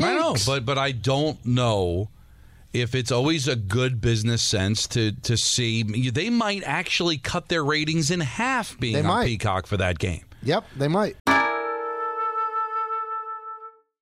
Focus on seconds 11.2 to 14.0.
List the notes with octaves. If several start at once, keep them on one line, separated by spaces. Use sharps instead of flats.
D4 E4 A4 A#4 G#5